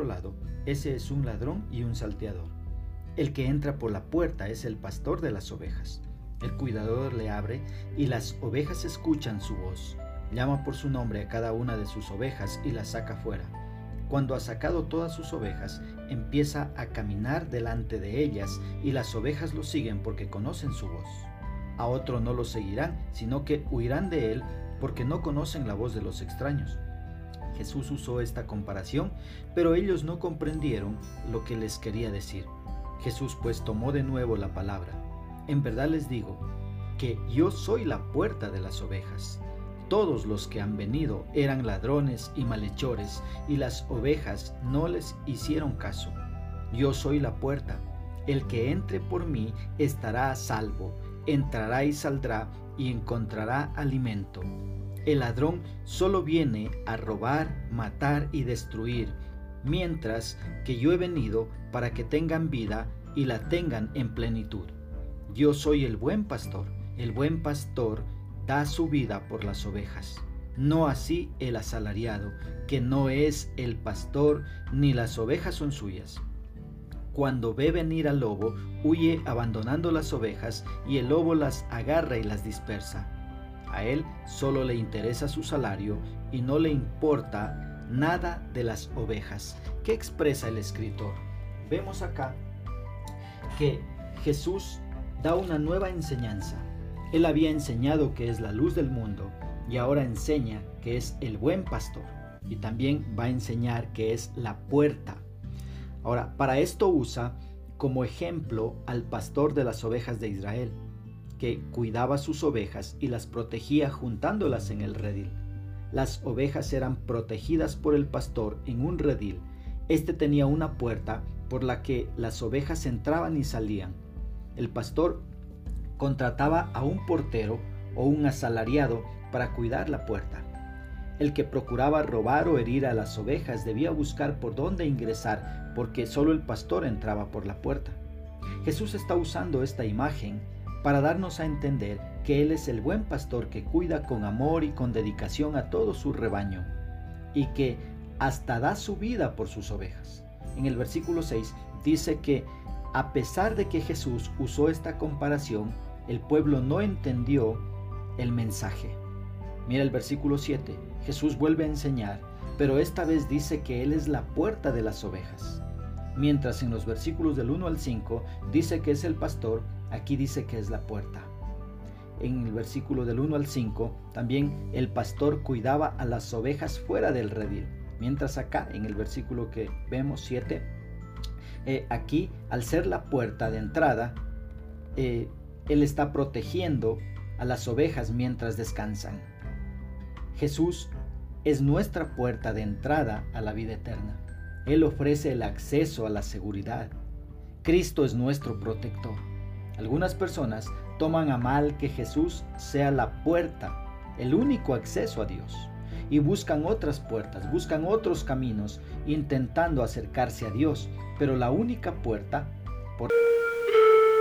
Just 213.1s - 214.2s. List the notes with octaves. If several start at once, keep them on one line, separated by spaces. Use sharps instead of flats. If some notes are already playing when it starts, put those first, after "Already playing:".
Already playing: A#4
G#4
A4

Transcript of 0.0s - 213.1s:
lado, ese es un ladrón y un salteador. El que entra por la puerta es el pastor de las ovejas. El cuidador le abre y las ovejas escuchan su voz. Llama por su nombre a cada una de sus ovejas y las saca fuera cuando ha sacado todas sus ovejas, empieza a caminar delante de ellas y las ovejas lo siguen porque conocen su voz. A otro no lo seguirán, sino que huirán de él porque no conocen la voz de los extraños. Jesús usó esta comparación, pero ellos no comprendieron lo que les quería decir. Jesús pues tomó de nuevo la palabra. En verdad les digo que yo soy la puerta de las ovejas. Todos los que han venido eran ladrones y malhechores, y las ovejas no les hicieron caso. Yo soy la puerta. El que entre por mí estará a salvo, entrará y saldrá y encontrará alimento. El ladrón solo viene a robar, matar y destruir, mientras que yo he venido para que tengan vida y la tengan en plenitud. Yo soy el buen pastor. El buen pastor da su vida por las ovejas. No así el asalariado, que no es el pastor, ni las ovejas son suyas. Cuando ve venir al lobo, huye abandonando las ovejas y el lobo las agarra y las dispersa. A él solo le interesa su salario y no le importa nada de las ovejas. ¿Qué expresa el escritor? Vemos acá que Jesús da una nueva enseñanza él había enseñado que es la luz del mundo y ahora enseña que es el buen pastor y también va a enseñar que es la puerta. Ahora, para esto usa como ejemplo al pastor de las ovejas de Israel, que cuidaba sus ovejas y las protegía juntándolas en el redil. Las ovejas eran protegidas por el pastor en un redil. Este tenía una puerta por la que las ovejas entraban y salían. El pastor contrataba a un portero o un asalariado para cuidar la puerta. El que procuraba robar o herir a las ovejas debía buscar por dónde ingresar, porque solo el pastor entraba por la puerta. Jesús está usando esta imagen para darnos a entender que Él es el buen pastor que cuida con amor y con dedicación a todo su rebaño, y que hasta da su vida por sus ovejas. En el versículo 6 dice que a pesar de que Jesús usó esta comparación, el pueblo no entendió el mensaje. Mira el versículo 7. Jesús vuelve a enseñar, pero esta vez dice que Él es la puerta de las ovejas. Mientras en los versículos del 1 al 5 dice que es el pastor, aquí dice que es la puerta. En el versículo del 1 al 5 también el pastor cuidaba a las ovejas fuera del redil. Mientras acá en el versículo que vemos 7, eh, aquí al ser la puerta de entrada, eh, él está protegiendo a las ovejas mientras descansan. Jesús es nuestra puerta de entrada a la vida eterna. Él ofrece el acceso a la seguridad. Cristo es nuestro protector. Algunas personas toman a mal que Jesús sea la puerta, el único acceso a Dios, y buscan otras puertas, buscan otros caminos, intentando acercarse a Dios, pero la única puerta por